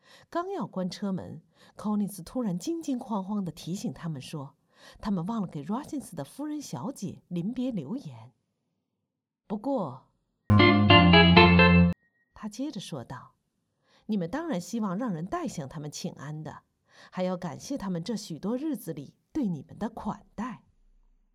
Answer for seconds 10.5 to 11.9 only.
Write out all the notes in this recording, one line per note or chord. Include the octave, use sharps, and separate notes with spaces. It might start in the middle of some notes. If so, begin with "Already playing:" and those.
Already playing: G#2
D4 F4
F2 D4 F4
E4 G#4
F2 F4 A4
A4 C5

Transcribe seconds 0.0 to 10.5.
刚要关车门，Conis 突然惊惊慌慌地提醒他们说：“他们忘了给 r o s i n s 的夫人小姐临别留言。” 不过，